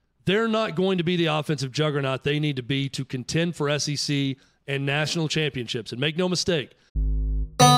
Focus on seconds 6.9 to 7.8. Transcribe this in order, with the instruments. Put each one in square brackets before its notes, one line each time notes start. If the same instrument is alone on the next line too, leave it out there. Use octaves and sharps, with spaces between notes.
[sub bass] G#1
[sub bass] D3 [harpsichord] B3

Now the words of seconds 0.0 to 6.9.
They're not going to be the offensive juggernaut they need to be to contend for SEC and national championships. And make no mistake,